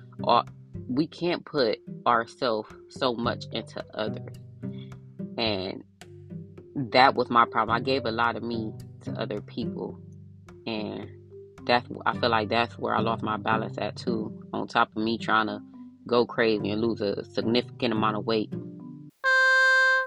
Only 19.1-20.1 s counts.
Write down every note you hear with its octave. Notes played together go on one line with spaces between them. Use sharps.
C5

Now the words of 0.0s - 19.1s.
all we can't put ourselves so much into others. And that was my problem. I gave a lot of me to other people. And that's I feel like that's where I lost my balance at too. On top of me trying to go crazy and lose a significant amount of weight